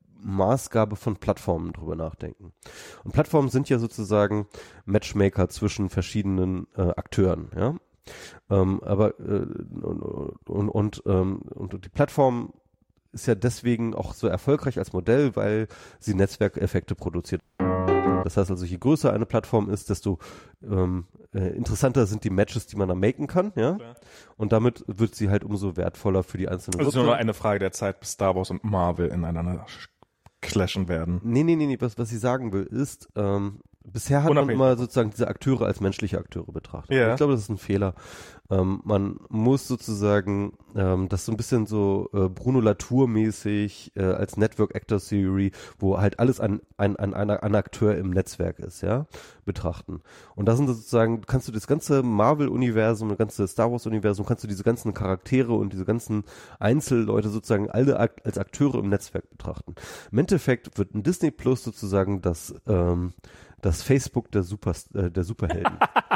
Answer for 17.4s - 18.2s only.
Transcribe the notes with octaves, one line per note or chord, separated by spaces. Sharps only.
F#2
G4
F#2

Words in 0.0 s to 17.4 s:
Maßgabe von Plattformen drüber nachdenken. Und Plattformen sind ja sozusagen Matchmaker zwischen verschiedenen äh, Akteuren, ja. Ähm, aber äh, und, und, und, ähm, und die Plattform ist ja deswegen auch so erfolgreich als Modell, weil sie Netzwerkeffekte produziert.